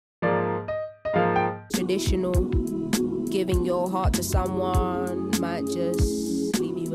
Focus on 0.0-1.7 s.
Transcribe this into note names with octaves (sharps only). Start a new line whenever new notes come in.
G#2 F3 A#3 D5
D#5
D#5
G#2 F3 A#3 F5
G5